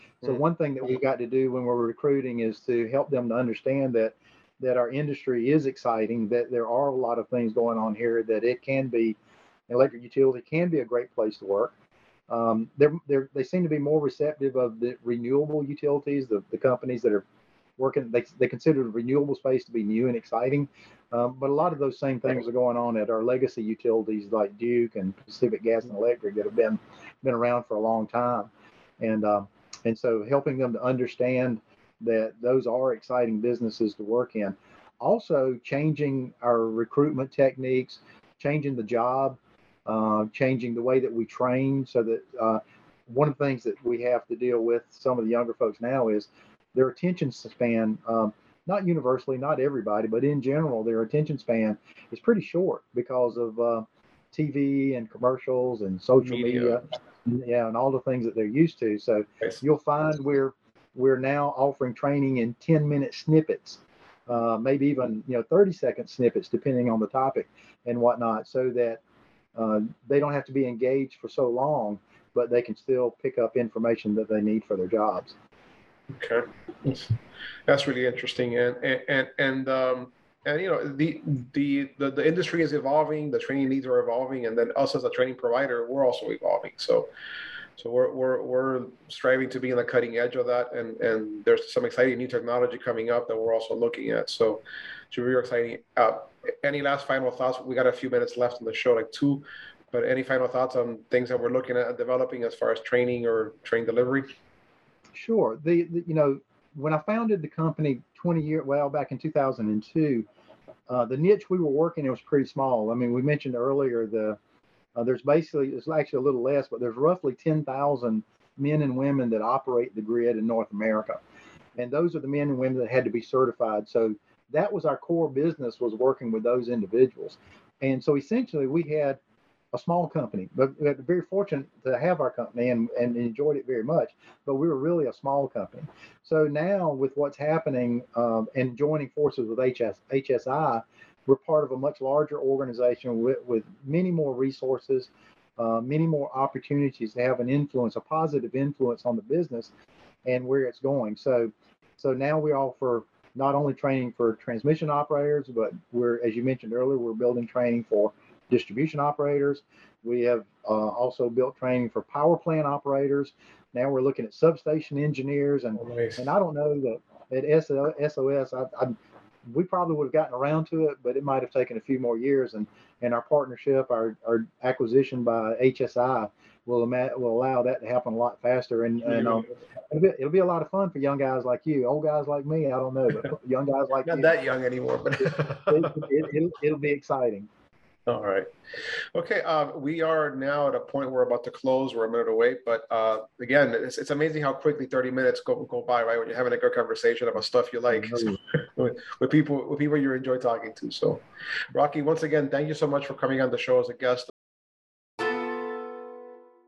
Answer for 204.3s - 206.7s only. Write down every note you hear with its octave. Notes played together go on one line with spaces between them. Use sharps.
B3 F4 A4 A5